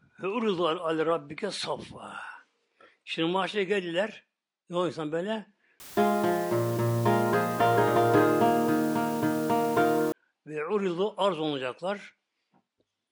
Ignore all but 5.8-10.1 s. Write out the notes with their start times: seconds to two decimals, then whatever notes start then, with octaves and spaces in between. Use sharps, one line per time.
5.97 G#3 F4
6.23 F3
6.51 A#2
6.79 A#2
7.05 G#3 F4 A#4
7.33 F3 G#4 C5
7.59 A#2 F4 A#4
7.77 D#4 G#4
7.87 A#2
7.96 F4 A#4
8.13 D#3 G#4 C5
8.41 A#3
8.68 D#3
8.95 A#3
9.23 D#3
9.50 A#3
9.77 D#3 F4 A#4